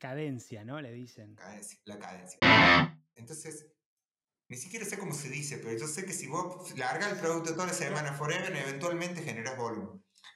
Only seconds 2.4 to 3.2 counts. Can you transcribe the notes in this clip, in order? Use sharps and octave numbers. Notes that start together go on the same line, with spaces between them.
F2
A2
F#2
F2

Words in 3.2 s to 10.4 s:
Entonces, ni siquiera sé cómo se dice, pero yo sé que si vos largas el producto toda la semana forever, eventualmente generas volumen.